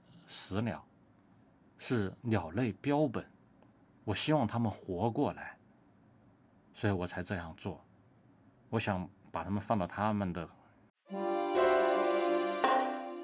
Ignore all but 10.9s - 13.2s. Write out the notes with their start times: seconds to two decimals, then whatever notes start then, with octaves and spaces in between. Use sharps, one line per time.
11.10 G3 D4 F4 D5
11.55 F#4 C5 E5
12.64 C4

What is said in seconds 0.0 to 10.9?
死鸟。是鸟类标本，我希望它们活过来，所以我才这样做。我想把它们放到他们的